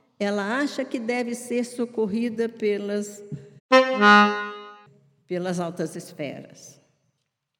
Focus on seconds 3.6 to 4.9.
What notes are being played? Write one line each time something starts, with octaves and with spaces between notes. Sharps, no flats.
C4
G#3